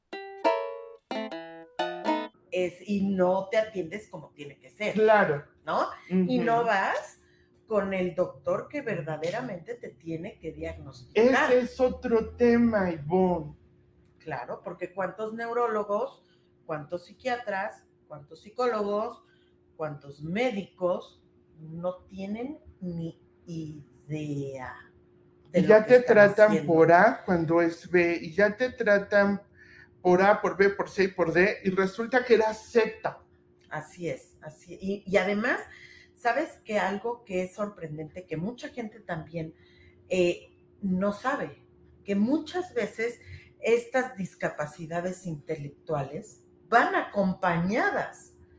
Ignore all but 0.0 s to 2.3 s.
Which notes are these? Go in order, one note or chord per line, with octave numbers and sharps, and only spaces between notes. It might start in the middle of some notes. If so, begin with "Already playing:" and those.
G4
A4 A#4 C#5 E5 B5
A3 C4
E3
F3 D#5 F#5 A5
A3 B3 D#4 A4